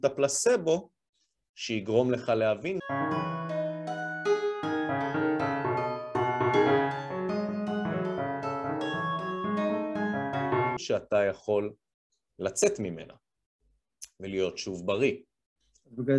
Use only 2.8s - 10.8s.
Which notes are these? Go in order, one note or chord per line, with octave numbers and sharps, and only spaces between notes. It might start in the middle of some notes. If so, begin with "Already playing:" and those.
Already playing: C#5
C#3
D#3
E3 B4
D#4
F#5
G#4
D#3 G#5
C#3
A4
D#3
C#3 A4
B2
D#5
B2 F#5
B2
D#3 G#4
C#3
A5
F#3
G#3 D#5
G#3
G#3 F#5
E3
F#3
A4
C#3
C#3 A4
C#3
D#3
C#5
E3
F#3 C#5
G#3
D#4
A3
G#3 G#5
C#3
C#3 F#4
B2